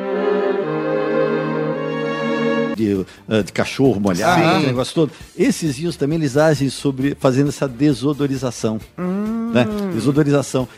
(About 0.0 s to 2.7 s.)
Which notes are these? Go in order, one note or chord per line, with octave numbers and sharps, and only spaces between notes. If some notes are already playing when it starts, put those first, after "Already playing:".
Already playing: G3 C4
F4 G#4
D#3 A#3 C#4 G#4 C5
D#3 A#3 C#4 A#4 C#5